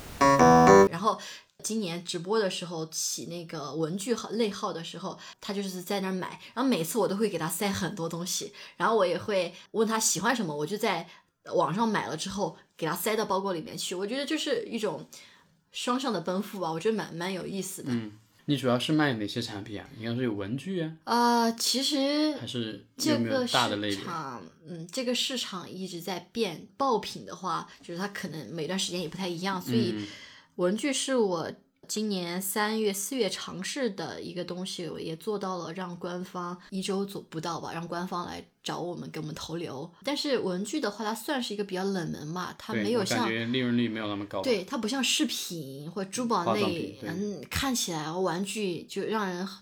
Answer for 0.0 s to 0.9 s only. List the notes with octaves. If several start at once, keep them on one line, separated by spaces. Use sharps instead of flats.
C#3
E2
G2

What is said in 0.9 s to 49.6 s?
然后今年直播的时候起那个文具号类号的时候，他就是在那儿买，然后每次我都会给他塞很多东西，然后我也会问他喜欢什么，我就在网上买了之后给他塞到包裹里面去。我觉得就是一种双向的奔赴吧，我觉得蛮蛮有意思的。你主要是卖哪些产品啊？应该是有文具啊，呃，其实还是这个大的类别？市场，嗯，这个市场一直在变。爆品的话，就是它可能每段时间也不太一样，所以嗯文具是我今年三月、四月尝试的一个东西，我也做到了让官方一周走不到吧，让官方来找我们给我们投流。但是文具的话，它算是一个比较冷门嘛，它没有像利润率没有那么高。对，它不像饰品或者珠宝类嗯，看起来玩具就让人